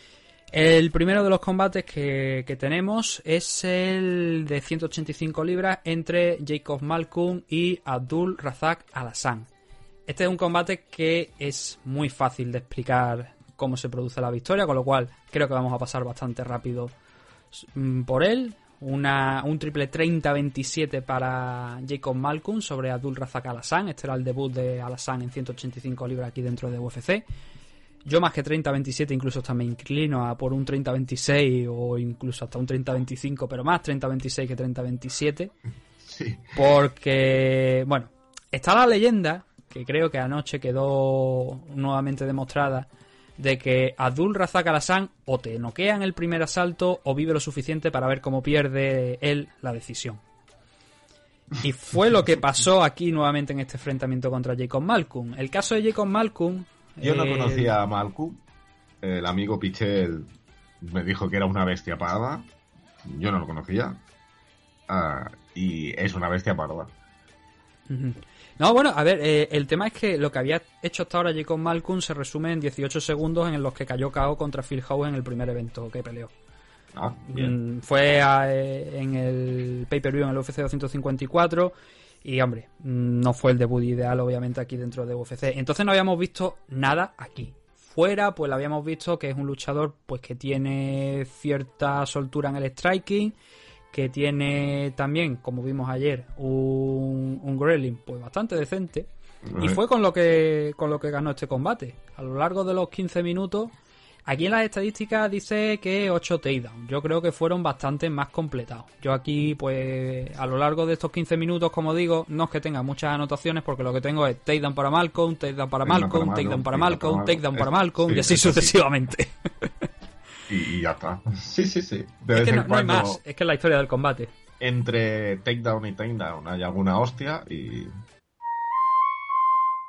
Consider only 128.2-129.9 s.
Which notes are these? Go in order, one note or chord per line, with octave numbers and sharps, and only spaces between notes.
A#5
C6
C#6
C6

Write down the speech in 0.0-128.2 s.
El primero de los combates que, que tenemos es el de 185 libras entre Jacob Malcolm y Abdul Razak Alassane. Este es un combate que es muy fácil de explicar cómo se produce la victoria, con lo cual creo que vamos a pasar bastante rápido mm, por él. Una, un triple 30-27 para Jacob Malcolm sobre Abdul Razak Alassane. Este era el debut de Alassane en 185 libras aquí dentro de UFC. Yo más que 30-27 incluso hasta me inclino a por un 30-26 o incluso hasta un 30-25, pero más 30-26 que 30-27. Sí. Porque, bueno, está la leyenda, que creo que anoche quedó nuevamente demostrada, de que Abdul Razak Alassane o te noquea en el primer asalto o vive lo suficiente para ver cómo pierde él la decisión. Y fue lo que pasó aquí nuevamente en este enfrentamiento contra Jacob Malcolm. El caso de Jacob Malcolm... Yo no eh, conocía a Malcolm. El amigo Pichel me dijo que era una bestia parda. Yo no lo conocía. Ah, y es una bestia parda. No, bueno, a ver, eh, el tema es que lo que había hecho hasta ahora Jacob Malcolm se resume en 18 segundos en los que cayó KO contra Phil Howe en el primer evento que peleó. Ah, bien. Mm, Fue a, eh, en el pay-per-view en el UFC 254 y, hombre, mm, no fue el debut ideal, obviamente, aquí dentro de UFC. Entonces no habíamos visto nada aquí. Fuera, pues lo habíamos visto que es un luchador pues que tiene cierta soltura en el striking, que tiene también, como vimos ayer, un, un grappling pues bastante decente. Y fue con lo que con lo que ganó este combate. A lo largo de los 15 minutos, aquí en las estadísticas dice que 8 takedowns. Yo creo que fueron bastante más completados. Yo aquí, pues, a lo largo de estos 15 minutos, como digo, no es que tenga muchas anotaciones, porque lo que tengo es takedown para Malcolm, takedown para Takedown Malcolm, para takedown para Malcolm, Malcolm, takedown para Malcolm, y sí, así sí, sí. sucesivamente. y ya está. Sí, sí, sí. De Es vez que en no, no hay más, es que es la historia del combate. entre takedown y takedown hay alguna hostia y